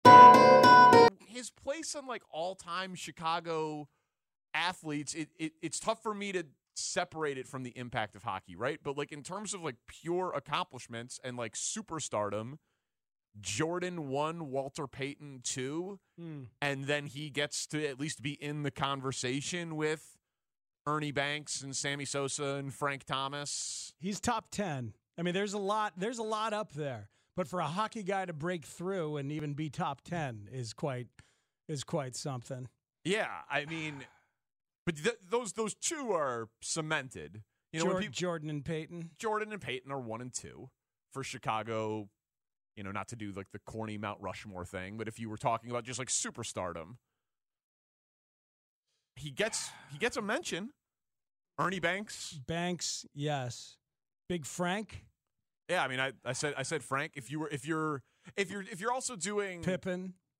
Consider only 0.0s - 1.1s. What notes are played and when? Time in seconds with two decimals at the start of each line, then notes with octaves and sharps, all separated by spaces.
0.05 D2 D3 B4
0.34 C5
0.63 B4
0.93 A#4